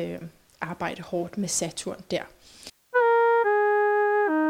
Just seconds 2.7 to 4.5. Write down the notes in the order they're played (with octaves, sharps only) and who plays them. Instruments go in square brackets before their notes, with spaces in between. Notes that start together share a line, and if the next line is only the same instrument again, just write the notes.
[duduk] B4
A#4
G#4
D#4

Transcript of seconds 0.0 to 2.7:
Øh, arbejde hårdt med Saturn der.